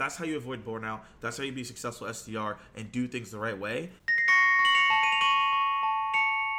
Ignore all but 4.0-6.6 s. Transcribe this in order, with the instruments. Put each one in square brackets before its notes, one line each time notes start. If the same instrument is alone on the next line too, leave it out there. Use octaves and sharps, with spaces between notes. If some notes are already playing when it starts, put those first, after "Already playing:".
[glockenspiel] A#6
C7
C#6 A#6 C#7
C#6
F#7
C#7 F7
A5
D#7
F7
C#6 D#7 F#7
C#6
A5
A5 C#7 F7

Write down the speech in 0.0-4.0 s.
That's how you avoid burnout. That's how you be successful SDR and do things the right way.